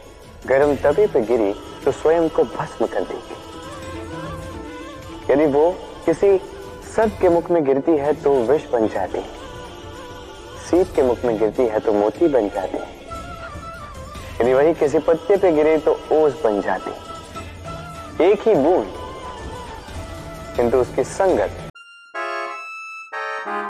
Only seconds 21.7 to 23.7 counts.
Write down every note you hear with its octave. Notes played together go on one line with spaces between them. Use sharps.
F6
F4 G#4 C#5 E5 C#6 F6
E6
A4 C#5 D#5 G5 A#5
G#3 D#4 F4 G4 G#4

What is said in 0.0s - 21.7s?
गर्म तवे पर गिरी तो स्वयं को भस्म कर देगी। यदि वो किसी सब के मुख में गिरती है तो विष बन जाती है। सीप के मुख में गिरती है तो मोती बन जाती है। यदि वही किसी पत्ते पे गिरे तो ओस बन जाती। एक ही बूंद, किंतु उसकी संगत,